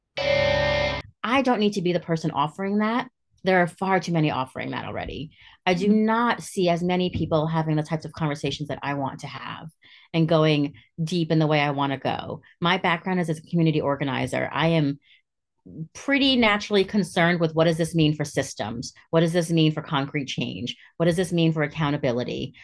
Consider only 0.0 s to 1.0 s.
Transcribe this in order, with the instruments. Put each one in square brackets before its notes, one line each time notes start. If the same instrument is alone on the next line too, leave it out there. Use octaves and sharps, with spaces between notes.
[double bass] C#2 G2 [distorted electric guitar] C4 E4 [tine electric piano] C#5 [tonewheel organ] D5 F#5 A5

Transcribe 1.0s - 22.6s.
i don't need to be the person offering that. There are far too many offering that already. I do mm-hmm. not see as many people having the types of conversations that i want to have and going deep in the way i want to go. My background is as a community organizer. I am pretty naturally concerned with what does this mean for systems? What does this mean for concrete change? What does this mean for accountability?